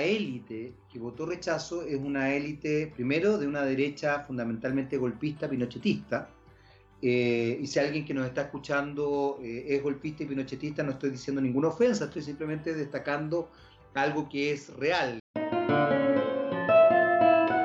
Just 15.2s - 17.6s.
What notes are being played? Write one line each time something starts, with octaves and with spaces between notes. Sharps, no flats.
D#4
F4
D3
C#4
C5
F3
E5
F4
E4
F#5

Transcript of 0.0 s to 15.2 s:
élite que votó rechazo es una élite, primero, de una derecha fundamentalmente golpista, pinochetista. Eh, y si alguien que nos está escuchando eh, es golpista y pinochetista, no estoy diciendo ninguna ofensa, estoy simplemente destacando algo que es real,